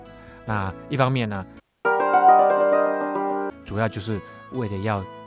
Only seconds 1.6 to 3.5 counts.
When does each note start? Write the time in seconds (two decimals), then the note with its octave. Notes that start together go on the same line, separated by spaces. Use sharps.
1.85 G3 A#4
1.99 D4 C5
2.13 G3 F#5
2.28 G3 D#5
2.39 D4 D5
2.50 C5
2.57 D4 D5
2.71 D4 D#5
2.86 D4
3.01 D4
3.15 G3
3.30 D4